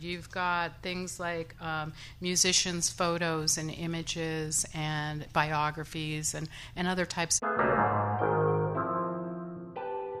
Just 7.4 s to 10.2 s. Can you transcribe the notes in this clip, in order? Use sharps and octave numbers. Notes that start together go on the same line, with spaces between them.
A3 B3 G#4 E5 F5
B1 C#3 G3 A3 A#3
G#2
G#1 D#3 G5
F3 C4 E4
G4 B4 G5 A5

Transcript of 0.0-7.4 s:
You've got things like um, musicians' photos and images and biographies and, and other types